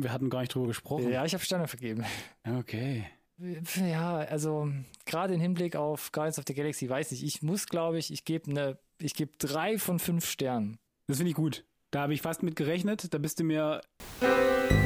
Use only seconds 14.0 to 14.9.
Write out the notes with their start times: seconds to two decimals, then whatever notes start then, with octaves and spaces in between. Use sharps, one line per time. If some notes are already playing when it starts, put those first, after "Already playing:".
14.21 B3 C4 G4
14.70 G#1 B6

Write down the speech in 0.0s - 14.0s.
Wir hatten gar nicht drüber gesprochen. Ja, ich habe Sterne vergeben. Okay. Ja, also gerade im Hinblick auf Guardians of the Galaxy weiß ich, ich muss, glaube ich, ich gebe eine, ich gebe drei von fünf Sternen. Das finde ich gut. Da habe ich fast mit gerechnet. Da bist du mir